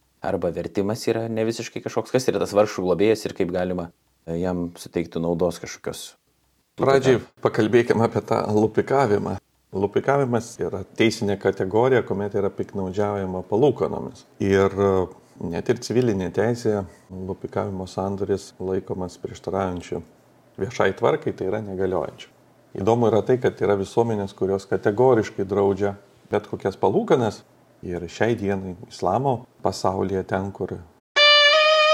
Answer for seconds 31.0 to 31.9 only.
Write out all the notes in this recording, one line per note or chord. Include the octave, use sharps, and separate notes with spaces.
D5
D#5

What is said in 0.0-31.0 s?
arba vertimas yra ne visiškai kažkoks, kas yra tas vargšų globėjas ir kaip galima e, jam suteikti naudos kažkokios. Pradžiai pakalbėkime apie tą lupikavimą. Lupikavimas yra teisinė kategorija, kuomet yra piknaudžiaujama palūkonomis. Ir e, net ir civilinė teisė lupikavimo sandoris laikomas prieštaraujančiu viešai tvarkai, tai yra negaliojančiu. Įdomu yra tai, kad yra visuomenės, kurios kategoriškai draudžia bet kokias palūkanas, Ir šiai dienai islamo pasaulyje, ten, kur